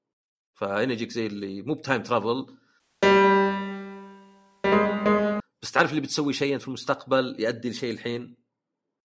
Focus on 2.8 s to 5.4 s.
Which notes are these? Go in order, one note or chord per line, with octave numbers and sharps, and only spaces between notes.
G3
G3
G#3
G#3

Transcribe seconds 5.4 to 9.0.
بس تعرف اللي بتسوي شيء في المستقبل يؤدي لشيء الحين.